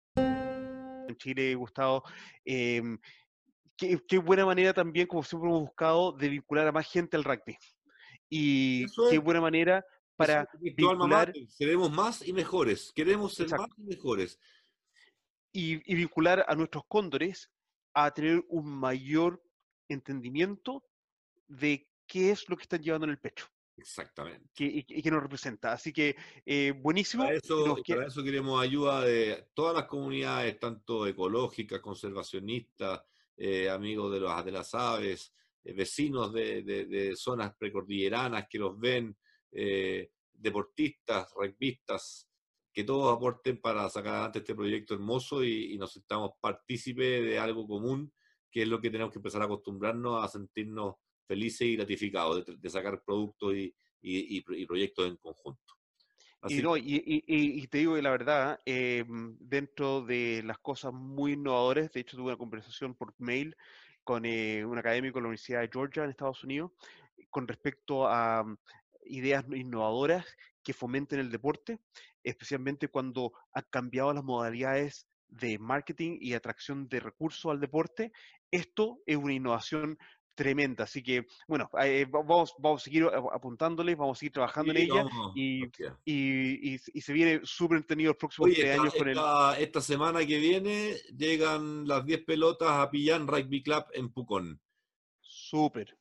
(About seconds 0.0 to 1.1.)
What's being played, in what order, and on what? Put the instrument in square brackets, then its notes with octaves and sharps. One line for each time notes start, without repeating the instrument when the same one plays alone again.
[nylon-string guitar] C4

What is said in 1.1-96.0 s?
en Chile, Gustavo. Em, qué, buena manera también, como siempre hemos buscado, de vincular a más gente al rugby. Y qué buena manera para vincular... Queremos más y mejores, queremos ser más y mejores. Y vincular a nuestros cóndores a tener un mayor entendimiento de qué es lo que están llevando en el pecho. Exactamente. y, que nos representa. Así que eh, buenísimo. Para eso, eso, queremos ayuda de todas las comunidades, tanto ecológicas, conservacionistas, eh, amigos de, los, de las aves, eh, vecinos de, de, zonas precordilleranas que los ven, deportistas, rugbyistas, que todos aporten para sacar adelante este proyecto hermoso y, y nos estamos partícipes de algo común, que es lo que tenemos que empezar a acostumbrarnos a sentirnos felices y gratificados de, sacar productos y, proyectos en conjunto. y, no, y, te digo que la verdad, em, dentro de las cosas muy innovadoras, de hecho tuve una conversación por mail con eh, un académico de la Universidad de Georgia en Estados Unidos con respecto a ideas innovadoras que fomenten el deporte, especialmente cuando han cambiado las modalidades de marketing y atracción de recursos al deporte. Esto es una innovación tremenda. Así que, bueno, eh, vamos, vamos a seguir apuntándoles, vamos a seguir trabajando en ella y, y, y, se viene súper entretenido los próximos tres años con esta, Esta semana que viene llegan las 10 pelotas a Pillán Rugby Club en Pucón. Súper.